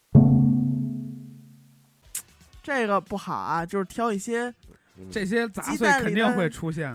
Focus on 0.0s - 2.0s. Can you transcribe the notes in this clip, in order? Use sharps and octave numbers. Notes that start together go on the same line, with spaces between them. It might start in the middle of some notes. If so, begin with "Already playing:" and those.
C#3 A3 B3